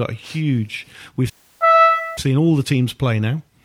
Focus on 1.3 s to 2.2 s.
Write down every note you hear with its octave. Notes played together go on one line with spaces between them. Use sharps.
E5